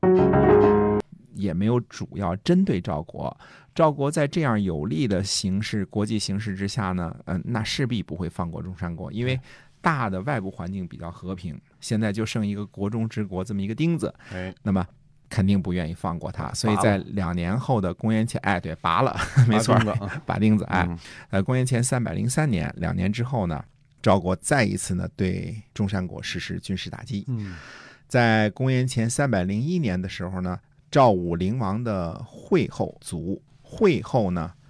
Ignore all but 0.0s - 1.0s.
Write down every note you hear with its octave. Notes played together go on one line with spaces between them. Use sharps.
F#3 F#4
C#2
C#2
F#4
G#2 G#4
G#2